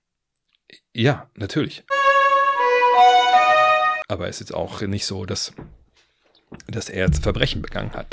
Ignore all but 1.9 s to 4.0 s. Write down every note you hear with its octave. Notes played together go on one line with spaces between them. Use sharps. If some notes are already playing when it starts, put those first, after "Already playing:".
Already playing: C#5
B4
F#5
D#5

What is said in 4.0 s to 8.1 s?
Aber es ist jetzt auch nicht so, dass, dass er jetzt Verbrechen begangen hat.